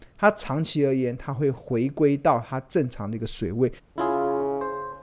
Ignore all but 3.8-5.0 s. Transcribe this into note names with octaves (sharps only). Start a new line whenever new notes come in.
C#3 E4 F4 G#4
C5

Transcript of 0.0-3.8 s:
它长期而言，它会回归到它正常的一个水位。